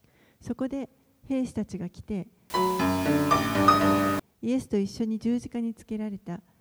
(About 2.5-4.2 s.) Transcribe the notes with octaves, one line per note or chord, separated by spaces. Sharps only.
F#3 B5
F#2
D3
A1 D6
G2
D#6
G2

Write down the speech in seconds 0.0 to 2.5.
そこで兵士たちが来て、